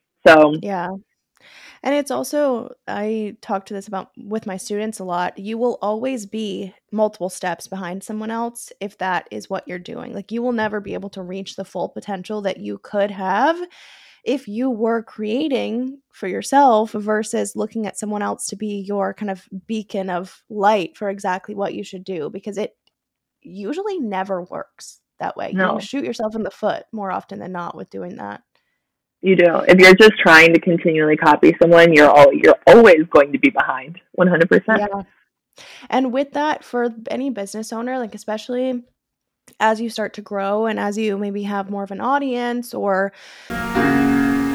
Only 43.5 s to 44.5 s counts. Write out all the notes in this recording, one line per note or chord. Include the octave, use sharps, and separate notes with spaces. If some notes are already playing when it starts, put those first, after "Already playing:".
Already playing: F#3 A#3 A#4
C#3 A#3 F#4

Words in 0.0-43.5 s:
So, yeah. And it's also, I talk to this about with my students a lot. You will always be multiple steps behind someone else if that is what you're doing. Like, you will never be able to reach the full potential that you could have if you were creating for yourself versus looking at someone else to be your kind of beacon of light for exactly what you should do because it usually never works that way. No. You shoot yourself in the foot more often than not with doing that. You do. If you're just trying to continually copy someone, you're all you're always going to be behind. One hundred percent. Yeah. And with that, for any business owner, like especially as you start to grow and as you maybe have more of an audience or